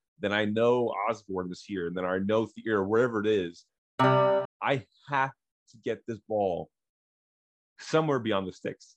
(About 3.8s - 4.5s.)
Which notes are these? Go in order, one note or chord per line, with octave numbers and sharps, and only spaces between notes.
C3 G3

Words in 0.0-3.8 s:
then I know Osborn was here, and then I know the, or wherever it is,